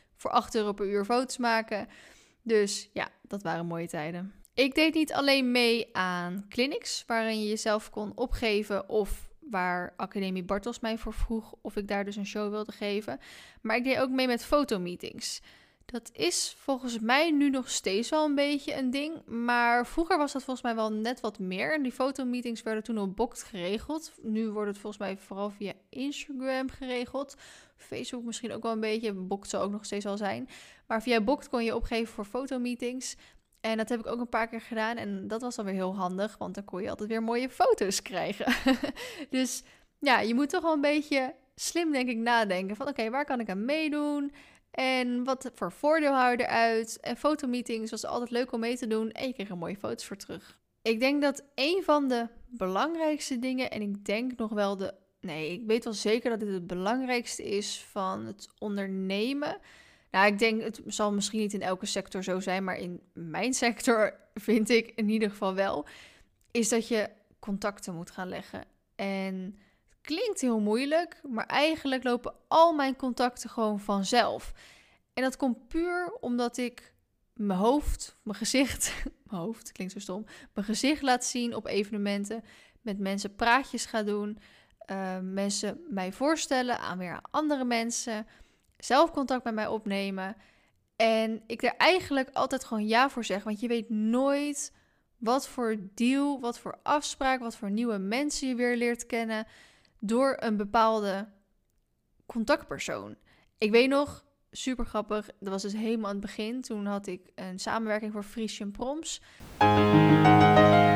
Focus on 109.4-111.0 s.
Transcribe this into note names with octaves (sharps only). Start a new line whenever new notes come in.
G#2 G#5
G#2
D#3
D#3
G#2 F#5
G#2 F#5
G#2 D#5
F5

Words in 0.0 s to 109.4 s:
voor 8 euro per uur foto's maken. Dus ja, dat waren mooie tijden. Ik deed niet alleen mee aan clinics waarin je jezelf kon opgeven of waar Academie Bartels mij voor vroeg of ik daar dus een show wilde geven, maar ik deed ook mee met fotomeetings. Dat is volgens mij nu nog steeds wel een beetje een ding. Maar vroeger was dat volgens mij wel net wat meer. Die fotomeetings werden toen op Bokt geregeld. Nu wordt het volgens mij vooral via Instagram geregeld. Facebook misschien ook wel een beetje. Bokt zou ook nog steeds wel zijn. Maar via Bokt kon je opgeven voor fotomeetings. En dat heb ik ook een paar keer gedaan. En dat was dan weer heel handig. Want dan kon je altijd weer mooie foto's krijgen. dus ja, je moet toch wel een beetje slim, denk ik, nadenken. Van oké, waar kan ik aan meedoen? En wat voor voordeel hou je eruit? En fotomeetings was altijd leuk om mee te doen. En je kreeg er mooie foto's voor terug. Ik denk dat een van de belangrijkste dingen, en ik denk nog wel de. Nee, ik weet wel zeker dat dit het belangrijkste is van het ondernemen. Nou, ik denk, het zal misschien niet in elke sector zo zijn, maar in mijn sector vind ik in ieder geval wel, is dat je contacten moet gaan leggen. En Klinkt heel moeilijk, maar eigenlijk lopen al mijn contacten gewoon vanzelf. En dat komt puur omdat ik mijn hoofd, mijn gezicht, mijn hoofd klinkt zo stom, mijn gezicht laat zien op evenementen, met mensen praatjes ga doen, uh, mensen mij voorstellen aan weer andere mensen, zelf contact met mij opnemen. En ik er eigenlijk altijd gewoon ja voor zeg, want je weet nooit wat voor deal, wat voor afspraak, wat voor nieuwe mensen je weer leert kennen door een bepaalde contactpersoon. Ik weet nog, super grappig, dat was dus helemaal aan het begin. Toen had ik een samenwerking voor Frisian Proms.